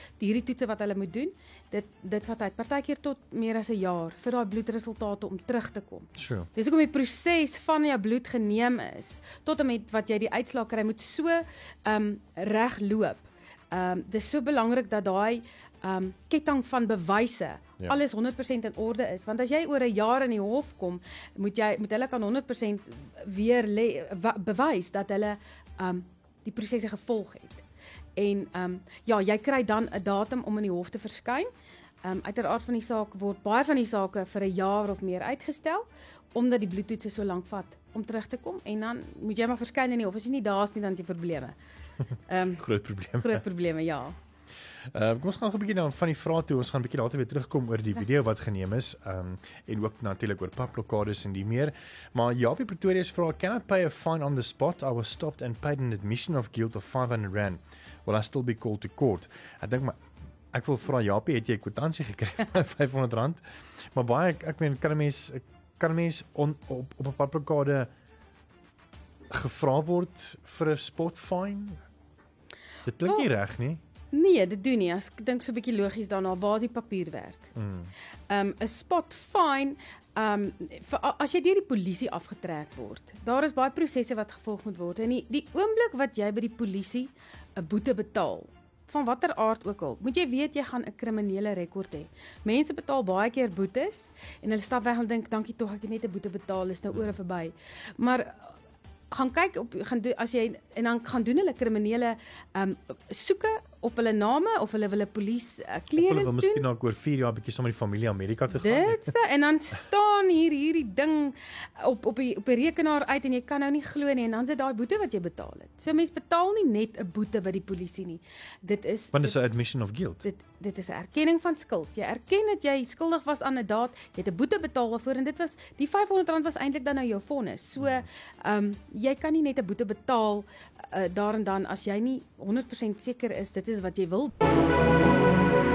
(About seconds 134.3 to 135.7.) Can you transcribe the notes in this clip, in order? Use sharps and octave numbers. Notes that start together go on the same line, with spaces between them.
D#2 C#3 E3 A4
B4
E2 C#3 F#3 B4